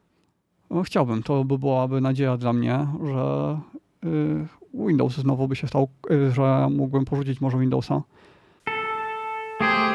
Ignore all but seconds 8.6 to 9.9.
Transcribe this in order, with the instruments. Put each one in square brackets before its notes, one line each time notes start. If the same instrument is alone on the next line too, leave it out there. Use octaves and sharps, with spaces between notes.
[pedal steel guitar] A4
[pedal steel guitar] A3 G4 C5 [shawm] G#4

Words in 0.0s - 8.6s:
No, chciałbym, to by byłaby nadzieja dla mnie, że y, Windows znowu by się stał, y, że mógłbym porzucić może Windowsa